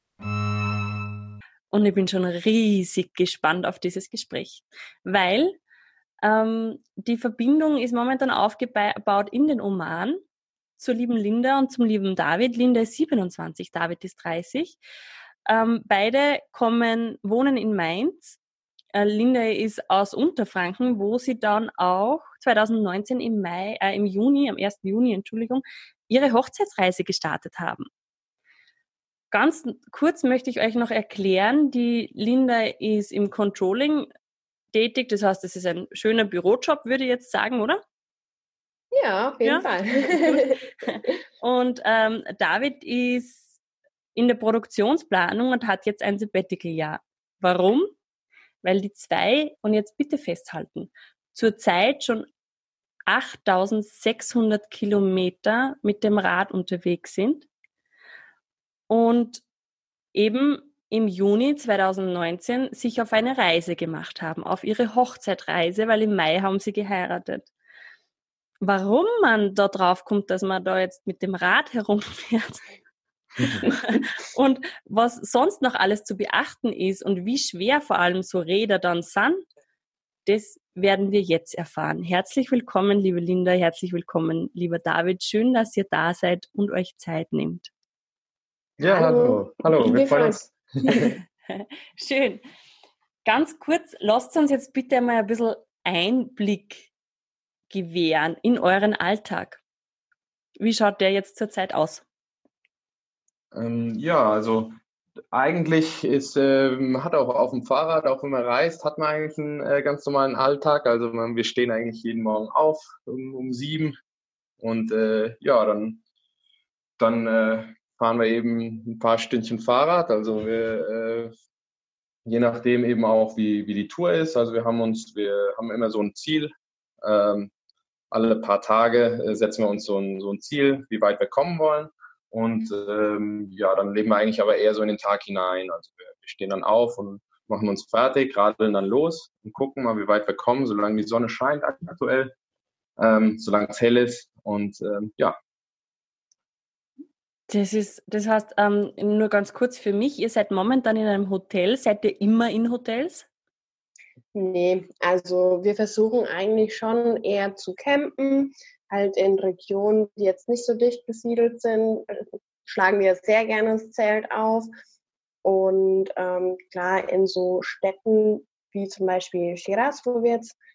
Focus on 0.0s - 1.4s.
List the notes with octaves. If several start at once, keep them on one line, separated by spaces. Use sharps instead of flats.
G#2 E6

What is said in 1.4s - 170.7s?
und ich bin schon riesig gespannt auf dieses Gespräch, weil ähm, die Verbindung ist momentan aufgebaut in den Oman zur lieben Linda und zum lieben David. Linda ist 27, David ist 30. Ähm, beide kommen, wohnen in Mainz. Äh, Linda ist aus Unterfranken, wo sie dann auch 2019 im Mai, äh, im Juni, am 1. Juni, Entschuldigung, ihre Hochzeitsreise gestartet haben. Ganz kurz möchte ich euch noch erklären, die Linda ist im Controlling tätig, das heißt, es ist ein schöner Bürojob, würde ich jetzt sagen, oder? Ja, auf jeden ja? Fall. und ähm, David ist in der Produktionsplanung und hat jetzt ein Sabbatical-Jahr. Warum? Weil die zwei, und jetzt bitte festhalten, zurzeit schon 8600 Kilometer mit dem Rad unterwegs sind und eben im Juni 2019 sich auf eine Reise gemacht haben, auf ihre Hochzeitreise, weil im Mai haben sie geheiratet warum man da drauf kommt, dass man da jetzt mit dem Rad herumfährt. und was sonst noch alles zu beachten ist und wie schwer vor allem so Räder dann sind, das werden wir jetzt erfahren. Herzlich willkommen, liebe Linda, herzlich willkommen, lieber David. Schön, dass ihr da seid und euch Zeit nehmt. Ja, hallo. Hallo, hallo. wir freuen uns. Schön. Ganz kurz, lasst uns jetzt bitte einmal ein bisschen Einblick gewähren in euren Alltag? Wie schaut der jetzt zurzeit aus? Ähm, ja, also eigentlich ist, ähm, hat auch auf dem Fahrrad, auch wenn man reist, hat man eigentlich einen äh, ganz normalen Alltag. Also man, wir stehen eigentlich jeden Morgen auf um, um sieben und äh, ja, dann, dann äh, fahren wir eben ein paar Stündchen Fahrrad. Also wir, äh, je nachdem eben auch, wie, wie die Tour ist. Also wir haben uns, wir haben immer so ein Ziel. Ähm, alle paar Tage äh, setzen wir uns so ein, so ein Ziel, wie weit wir kommen wollen. Und ähm, ja, dann leben wir eigentlich aber eher so in den Tag hinein. Also wir, wir stehen dann auf und machen uns fertig, radeln dann los und gucken mal, wie weit wir kommen, solange die Sonne scheint aktuell, ähm, solange es hell ist. Und ähm, ja. Das ist, das heißt, ähm, nur ganz kurz für mich, ihr seid momentan in einem Hotel, seid ihr immer in Hotels? Nee, also wir versuchen eigentlich schon eher zu campen, halt in Regionen, die jetzt nicht so dicht besiedelt sind, schlagen wir sehr gerne das Zelt auf. Und ähm, klar, in so Städten wie zum Beispiel Shiraz, wo wir jetzt